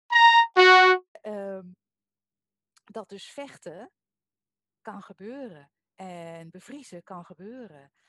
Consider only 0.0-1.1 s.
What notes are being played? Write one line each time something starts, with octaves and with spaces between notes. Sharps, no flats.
A#5
F#4